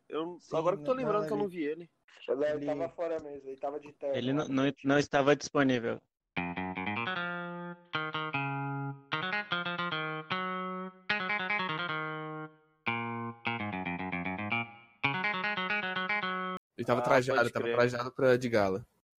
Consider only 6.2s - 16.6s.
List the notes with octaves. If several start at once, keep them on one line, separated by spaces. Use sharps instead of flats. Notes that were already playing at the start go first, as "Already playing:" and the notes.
F2
F#2
F#2
G#2
A#2
F#3
F3
D#3
D#3
C#3
D#3
F#3
G#3
F3
F3
F3
D#3
F#3
G#3
F#3
G#3
F#3
G#3
F#3
D#3
F3
D#3
A#2
A#2
G#2
F#2
F2
F#2
F2
F#2
G#2
A#2
C#3
F#3
G#3
F#3
G#3
F#3
G#3
F#3
F#3
G#3
F#3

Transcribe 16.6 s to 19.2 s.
Ele tava Ah, trajado, tava trajado pra de gala.